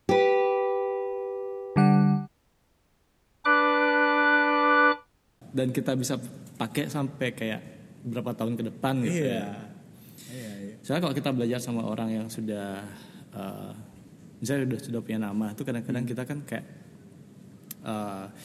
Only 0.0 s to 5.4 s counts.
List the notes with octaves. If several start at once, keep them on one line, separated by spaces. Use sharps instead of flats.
G4 B4
D3 G3 F#5
D4 B4 D6 F#6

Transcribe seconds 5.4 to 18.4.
Dan kita bisa pakai sampai kayak berapa tahun ke depan gitu. Iya. ya. Iya, iya. Soalnya kalau kita belajar sama orang yang sudah eh, misalnya sudah sudah punya nama itu kadang-kadang kita kan kayak eh,